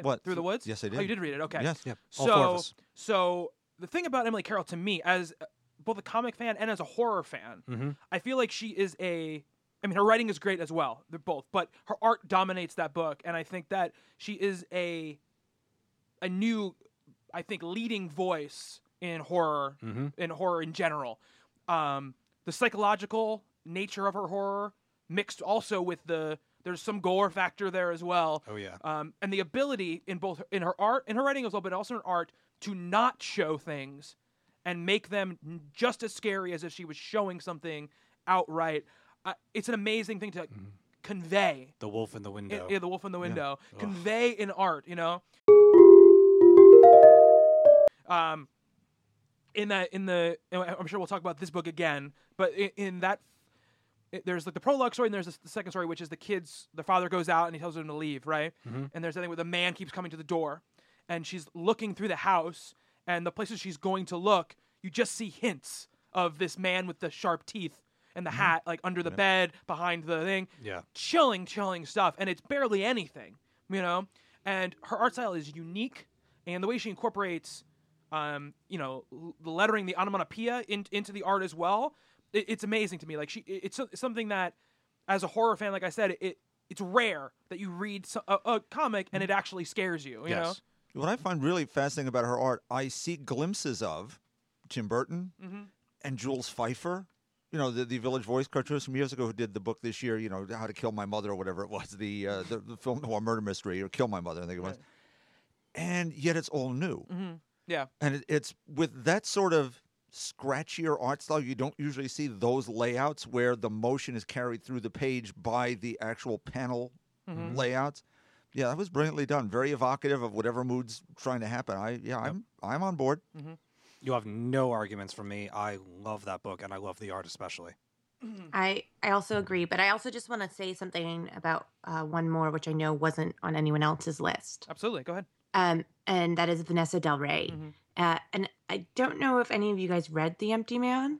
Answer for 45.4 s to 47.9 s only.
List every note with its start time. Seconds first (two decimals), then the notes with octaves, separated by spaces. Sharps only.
45.48 G#4
45.74 F4
45.78 G4
46.41 F4
46.57 G4
46.73 A#4
46.83 F5
46.93 D#5
47.03 D#5
47.65 D5